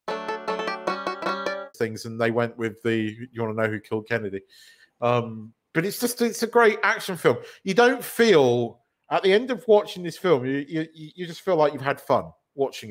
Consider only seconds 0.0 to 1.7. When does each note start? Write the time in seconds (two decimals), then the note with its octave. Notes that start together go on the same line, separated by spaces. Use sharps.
0.08 F#3 A3 D4 A4
0.28 A4
0.48 F#3 A3 D4 A4
0.59 A4
0.67 G4
0.87 G3 C#4 F#4
1.07 F#4
1.22 E4
1.26 G3 C#4 F#4
1.46 D5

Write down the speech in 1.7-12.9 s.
things and they went with the you want to know who killed Kennedy, um, but it's just it's a great action film. You don't feel at the end of watching this film, you you, you just feel like you've had fun watching